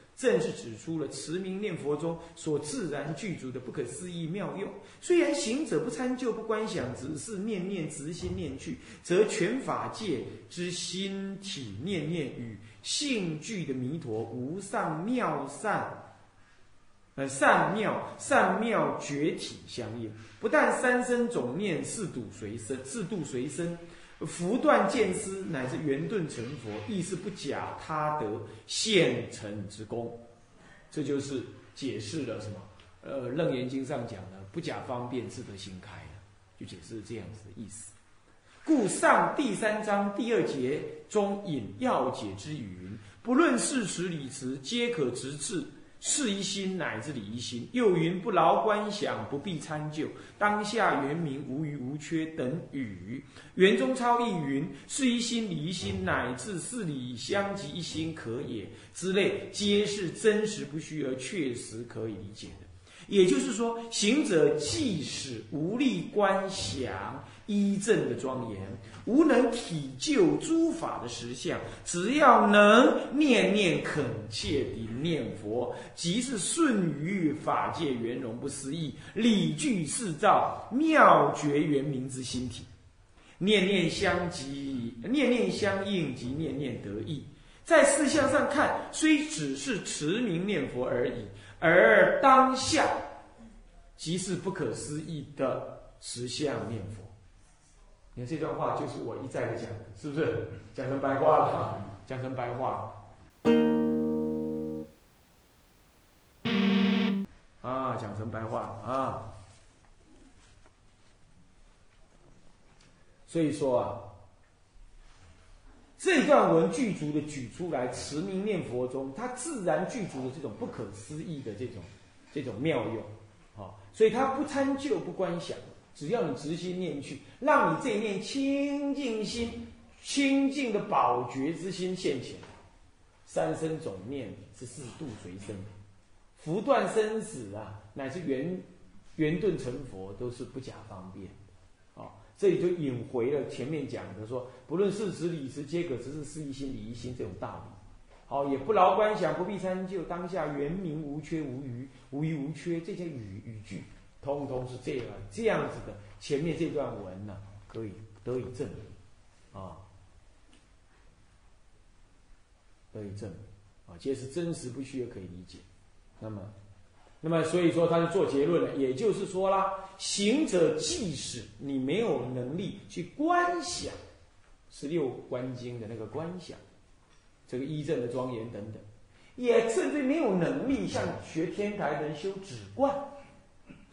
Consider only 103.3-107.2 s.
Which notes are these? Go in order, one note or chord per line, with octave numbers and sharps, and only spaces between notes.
D#2 A#3 D#4 A#4
G3 A3 A#3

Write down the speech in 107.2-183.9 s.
啊，讲成白话啊。所以说啊，这段文具足的举出来，持名念佛中，它自然具足的这种不可思议的这种这种妙用，啊，所以它不参就不观想，只要你直心念去，让你这一念清净心。清净的宝觉之心现前，三生总念是四度随身，福断生死啊，乃至圆圆顿成佛，都是不假方便。啊，这里就引回了前面讲的说，不论事实理实，皆可只是事一心理一心这种道理。好，也不劳观想，不必参就，当下圆明无缺无余，无余无缺，这些语语句，通通是这样这样子的。前面这段文呢，可以得以证明啊。得以证明，啊，皆是真实不虚，也可以理解。那么，那么所以说，他就做结论了。也就是说啦，行者即使你没有能力去观想十六观经的那个观想，这个一正的庄严等等，也甚至没有能力像学天台人修止观，